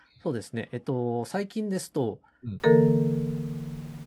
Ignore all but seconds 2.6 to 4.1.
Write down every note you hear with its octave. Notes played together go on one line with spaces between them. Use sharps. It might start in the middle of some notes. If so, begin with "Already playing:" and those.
D3 E3 A#3 A4 A#4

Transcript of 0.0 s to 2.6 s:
そうですね、えっと、最近ですと、うん。